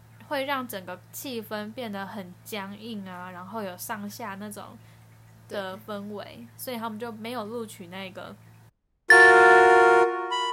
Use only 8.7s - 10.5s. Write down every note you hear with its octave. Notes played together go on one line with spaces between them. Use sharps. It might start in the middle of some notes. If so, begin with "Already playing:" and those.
F4 F#4 A#4 A6
B5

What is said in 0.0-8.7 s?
会让整个气氛变得很僵硬啊，然后有上下那种的氛围，所以他们就没有录取那个